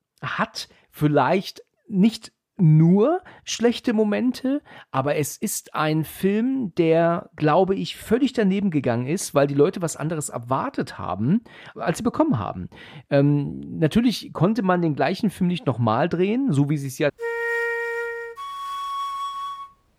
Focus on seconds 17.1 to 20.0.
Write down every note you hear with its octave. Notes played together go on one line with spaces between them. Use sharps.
A#4
C#6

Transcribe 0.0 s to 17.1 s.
hat vielleicht nicht nur schlechte Momente, aber es ist ein Film, der, glaube ich, völlig daneben gegangen ist, weil die Leute was anderes erwartet haben, als sie bekommen haben. Ähm, natürlich konnte man den gleichen Film nicht nochmal drehen, so wie sie es ja